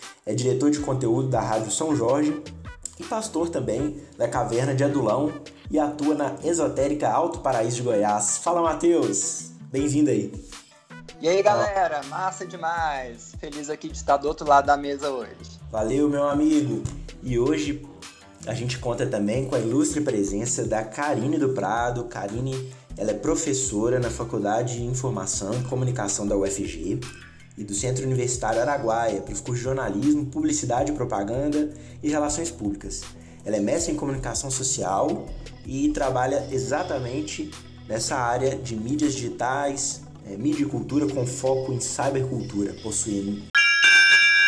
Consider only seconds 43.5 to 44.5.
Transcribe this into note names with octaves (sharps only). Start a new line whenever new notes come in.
F6 G#6 D7 F7
G6 D7 F7
G#6 D7 F7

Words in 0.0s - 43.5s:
é diretor de conteúdo da Rádio São Jorge e pastor também da Caverna de Adulão e atua na esotérica Alto Paraíso de Goiás. Fala, Matheus! Bem-vindo aí! E aí, galera, massa demais! Feliz aqui de estar do outro lado da mesa hoje. Valeu, meu amigo! E hoje a gente conta também com a ilustre presença da Karine do Prado. Karine, ela é professora na Faculdade de Informação e Comunicação da UFG e do Centro Universitário Araguaia para os cursos de jornalismo, publicidade, propaganda e relações públicas. Ela é mestre em comunicação social e trabalha exatamente nessa área de mídias digitais, é, mídia e cultura com foco em cybercultura. Possui